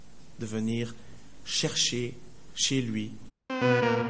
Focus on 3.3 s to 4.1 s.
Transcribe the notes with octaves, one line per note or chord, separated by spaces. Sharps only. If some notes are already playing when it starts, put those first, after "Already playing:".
C4
B2 B3
A#2 A#3